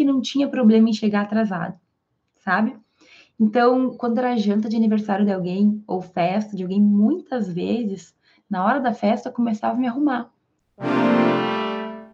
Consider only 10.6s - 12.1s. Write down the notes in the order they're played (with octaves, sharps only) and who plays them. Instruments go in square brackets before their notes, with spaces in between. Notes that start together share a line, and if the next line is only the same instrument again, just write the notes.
[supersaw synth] C3 F3 A#3 D4 F4 [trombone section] G3 A3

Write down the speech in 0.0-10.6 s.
não tinha problema em chegar atrasado, sabe? Então, quando era janta de aniversário de alguém, ou festa de alguém, muitas vezes, na hora da festa, eu começava a me arrumar.